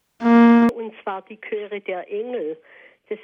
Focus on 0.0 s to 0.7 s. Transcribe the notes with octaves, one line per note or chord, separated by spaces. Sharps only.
A#3